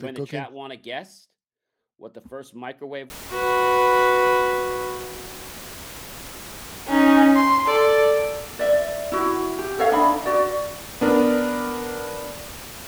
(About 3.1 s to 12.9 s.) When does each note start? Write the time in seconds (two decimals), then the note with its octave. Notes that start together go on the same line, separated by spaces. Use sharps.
3.30 F#4 B4
6.88 C#4 D#4
7.36 C6
7.67 A4 D5
8.59 D5 E5
9.12 E4 F#4
9.59 G4
9.79 A4 C#5 E5 F5
9.92 D4 D#4 B5
10.26 F#4 D5
11.01 B3 D4 A#4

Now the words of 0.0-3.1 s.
Anyone in the cooking. chat want to guess what the first microwave